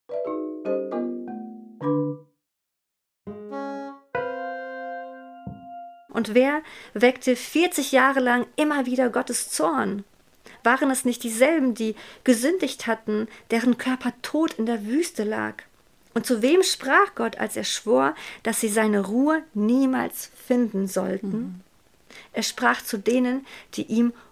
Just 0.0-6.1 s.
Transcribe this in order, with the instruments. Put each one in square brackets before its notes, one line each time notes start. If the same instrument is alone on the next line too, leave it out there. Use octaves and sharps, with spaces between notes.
[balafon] B4 D5 E5
D#4 F#4 G#4
G3 C#4 G4 A4 C5 D#5
B3 F4 A#4 D#5
A3
D3 D#3 D4 B4 B5 D6
[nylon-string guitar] G#3
[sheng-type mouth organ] C#4
[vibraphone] C4 [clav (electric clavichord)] B4 [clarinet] C5 [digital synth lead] F5